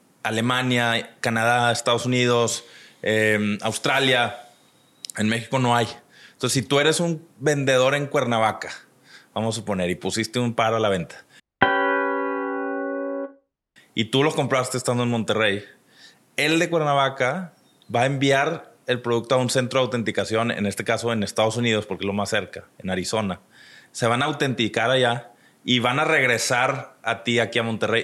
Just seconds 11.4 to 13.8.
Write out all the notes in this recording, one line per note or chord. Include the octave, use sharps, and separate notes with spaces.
C#4 G4 B4 G5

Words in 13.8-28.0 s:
y tú los compraste estando en Monterrey, el de Cuernavaca va a enviar el producto a un centro de autenticación, en este caso en Estados Unidos, porque es lo más cerca, en Arizona. Se van a autenticar allá y van a regresar a ti aquí a Monterrey.